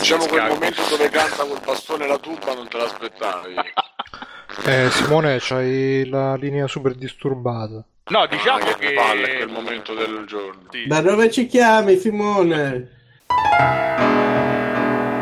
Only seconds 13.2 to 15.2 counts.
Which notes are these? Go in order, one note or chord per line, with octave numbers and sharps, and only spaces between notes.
B5
A5
G#5
F5
C2 E5
B2 G#3 D4
C2
B2 G#3 D4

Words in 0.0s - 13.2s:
Diciamo quel momento dove canta col bastone e la tuba non te l'aspettavi. Eh, Simone, c'hai la linea super disturbata. No, diciamo Ah, che... palle quel momento del giorno. Sì. Da dove ci chiami, Simone?